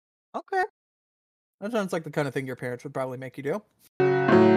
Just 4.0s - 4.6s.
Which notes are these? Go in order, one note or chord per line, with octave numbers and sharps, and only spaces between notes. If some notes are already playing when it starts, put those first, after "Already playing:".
Already playing: C#3 F#3 F#4
A2 F#3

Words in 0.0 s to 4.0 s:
Okay. That sounds like the kind of thing your parents would probably make you do.